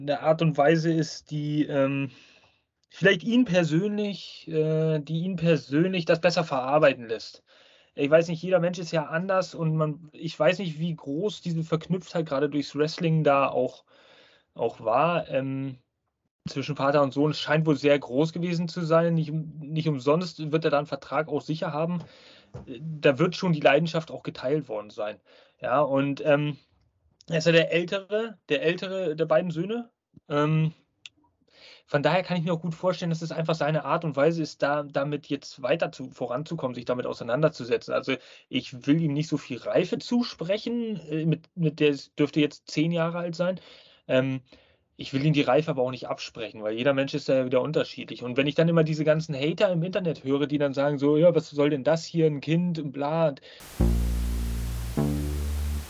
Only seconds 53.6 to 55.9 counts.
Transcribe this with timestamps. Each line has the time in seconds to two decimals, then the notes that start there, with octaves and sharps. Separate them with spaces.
53.80 A#1
54.97 D2